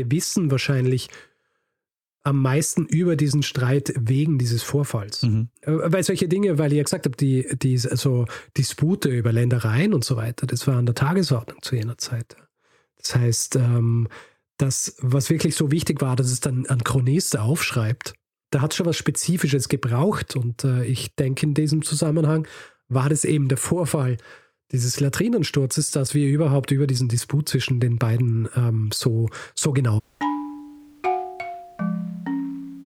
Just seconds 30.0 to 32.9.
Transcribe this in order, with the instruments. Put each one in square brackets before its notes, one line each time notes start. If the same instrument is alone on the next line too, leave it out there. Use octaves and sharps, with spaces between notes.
[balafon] D4 G#5 A#5 B5
F#4 F5 F#5 G#5
F5
F3 G#3
C#4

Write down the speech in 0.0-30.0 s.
Wir wissen wahrscheinlich am meisten über diesen Streit wegen dieses Vorfalls. Mhm. Äh, weil solche Dinge, weil ich ja gesagt habe, die, die also Dispute über Ländereien und so weiter, das war an der Tagesordnung zu jener Zeit. Das heißt, ähm, das, was wirklich so wichtig war, dass es dann ein Chronist aufschreibt, da hat schon was Spezifisches gebraucht. Und äh, ich denke in diesem Zusammenhang war das eben der Vorfall dieses Latrinensturzes, dass wir überhaupt über diesen Disput zwischen den beiden ähm, so, so genau